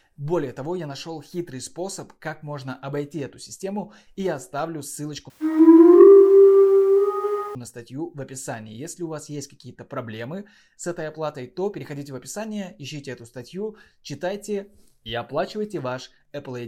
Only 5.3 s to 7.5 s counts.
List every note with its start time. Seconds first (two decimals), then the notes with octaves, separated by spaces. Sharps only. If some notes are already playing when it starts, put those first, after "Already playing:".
5.41 D#4
5.58 E4
5.76 F4
5.93 G4
6.96 G#4
7.21 G#4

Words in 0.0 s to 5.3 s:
Более того, я нашел хитрый способ, как можно обойти эту систему и я оставлю ссылочку